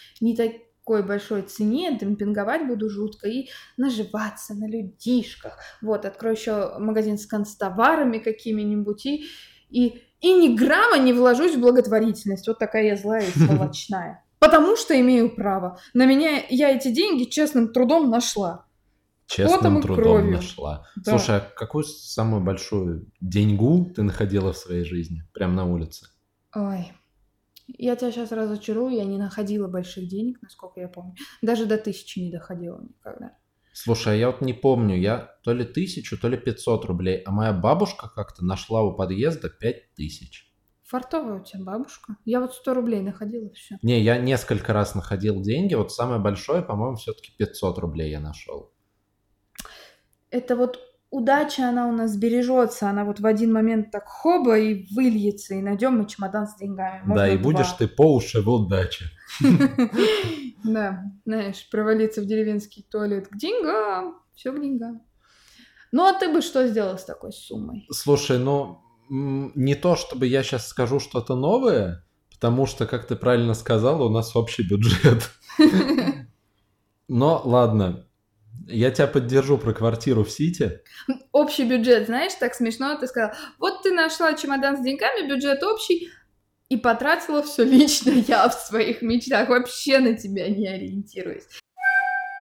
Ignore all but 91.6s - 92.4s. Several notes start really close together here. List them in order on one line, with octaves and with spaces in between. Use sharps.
F#5 G5 G6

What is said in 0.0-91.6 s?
не такой большой цене, демпинговать буду жутко и наживаться на людишках. Вот, открою еще магазин с констоварами какими-нибудь и, и, и ни грамма не вложусь в благотворительность. Вот такая я злая и сволочная. Потому что имею право. На меня я эти деньги честным трудом нашла. Честным трудом кровью. нашла. Да. Слушай, а какую самую большую деньгу ты находила в своей жизни? Прям на улице? Ой, я тебя сейчас разочарую, я не находила больших денег, насколько я помню. Даже до тысячи не доходила никогда. Слушай, а я вот не помню, я то ли тысячу, то ли 500 рублей, а моя бабушка как-то нашла у подъезда 5 тысяч. Фартовая у тебя бабушка. Я вот 100 рублей находила, все. Не, я несколько раз находил деньги, вот самое большое, по-моему, все-таки 500 рублей я нашел. Это вот удача, она у нас бережется, она вот в один момент так хоба и выльется, и найдем мы чемодан с деньгами. да, Можно и будешь два. ты по уши в удаче. Да, знаешь, провалиться в деревенский туалет к деньгам, все к деньгам. Ну, а ты бы что сделал с такой суммой? Слушай, ну, не то, чтобы я сейчас скажу что-то новое, потому что, как ты правильно сказала, у нас общий бюджет. Но ладно, Я тебя поддержу про квартиру в Сити. Общий бюджет, знаешь, так смешно, ты сказал, вот ты нашла чемодан с деньгами, бюджет общий, и потратила все лично я в своих мечтах, вообще на тебя не ориентируюсь.